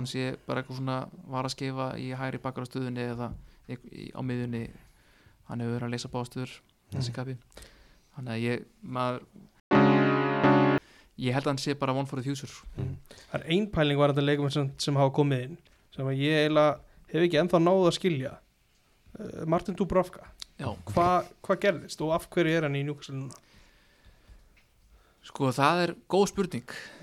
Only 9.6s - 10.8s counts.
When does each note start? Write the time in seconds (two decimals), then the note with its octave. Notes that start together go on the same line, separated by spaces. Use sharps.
9.71 C#3 G#3 D4 F#4
10.43 C#3 G#3 D4 F#4